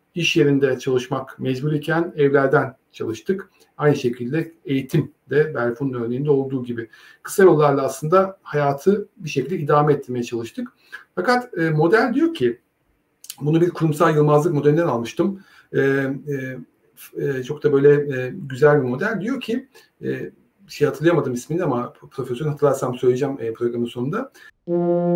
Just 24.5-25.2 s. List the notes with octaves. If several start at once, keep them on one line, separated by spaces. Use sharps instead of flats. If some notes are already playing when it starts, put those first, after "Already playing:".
F3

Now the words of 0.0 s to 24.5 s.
iş yerinde çalışmak mecbur iken evlerden çalıştık. Aynı şekilde eğitim de Berfun'un örneğinde olduğu gibi. Kısa yollarla aslında hayatı bir şekilde idame ettirmeye çalıştık. Fakat e, model diyor ki, bunu bir kurumsal yılmazlık modelinden almıştım. E, e, e, çok da böyle e, güzel bir model. Diyor ki, e, şey hatırlayamadım ismini ama profesörün hatırlarsam söyleyeceğim e, programın sonunda.